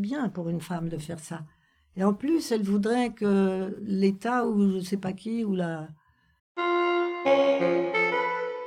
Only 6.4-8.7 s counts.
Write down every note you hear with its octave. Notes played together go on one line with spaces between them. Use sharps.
F4
C#4
F3
A4
B4